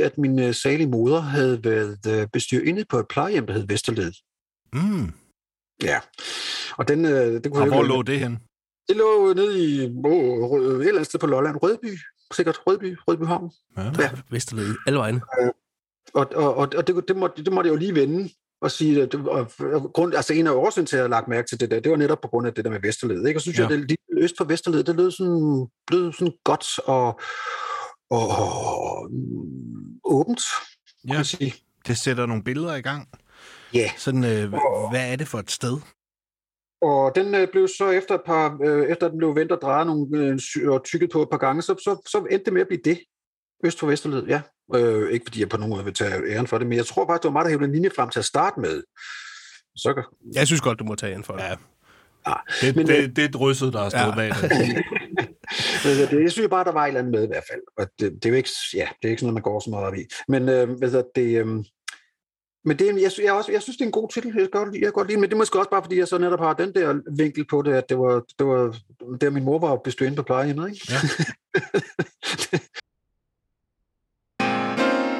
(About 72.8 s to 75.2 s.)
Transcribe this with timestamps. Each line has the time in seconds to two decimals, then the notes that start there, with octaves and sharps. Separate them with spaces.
74.40 G1 A#2 G#3 C4 G5 D#7
74.77 A#3 C4 C#4 D#4 F4 C5